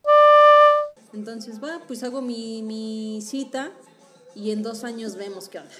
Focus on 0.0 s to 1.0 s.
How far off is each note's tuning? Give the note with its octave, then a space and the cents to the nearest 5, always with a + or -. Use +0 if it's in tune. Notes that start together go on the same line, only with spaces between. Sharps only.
D5 +15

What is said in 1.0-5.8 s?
Entonces va, pues hago mi, mi cita y en dos años vemos qué onda.